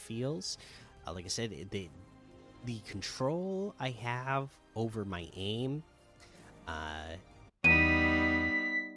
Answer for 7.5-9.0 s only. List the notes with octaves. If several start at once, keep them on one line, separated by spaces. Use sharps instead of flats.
E2 G3 B3 D#4 B6 D#7